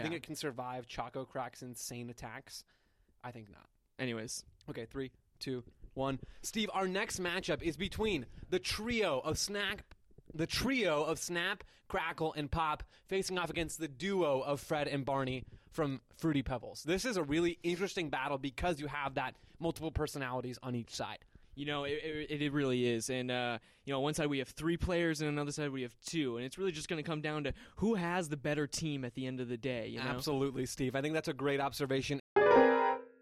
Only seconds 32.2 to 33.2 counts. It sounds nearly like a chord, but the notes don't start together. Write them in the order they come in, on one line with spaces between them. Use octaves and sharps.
G#4 D5 B4 A#4 C4